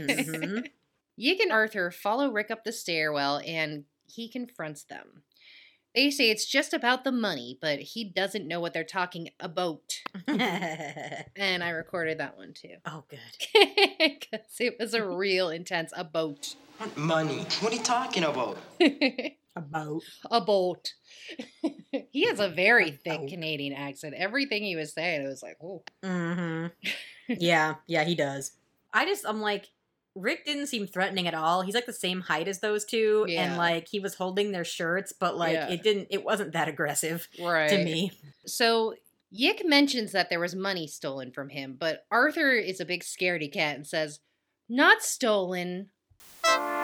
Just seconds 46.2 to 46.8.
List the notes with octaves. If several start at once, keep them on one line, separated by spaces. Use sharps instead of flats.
A3 D4 F4 C5 E5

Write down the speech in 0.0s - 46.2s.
Mhm. Yick and Arthur follow Rick up the stairwell, and he confronts them. They say it's just about the money, but he doesn't know what they're talking about. And I recorded that one too. oh, good. Because it was a real intense about. What money? What are you talking about? A boat. a boat. he has a very A thick boat. Canadian accent. Everything he was saying, it was like, oh. Mm-hmm. yeah, yeah, he does. I just, I'm like, Rick didn't seem threatening at all. He's like the same height as those two, Yeah. and like he was holding their shirts, but like Yeah. it didn't, it wasn't that aggressive Right. to me. So Yick mentions that there was money stolen from him, but Arthur is a big scaredy cat and says, not stolen,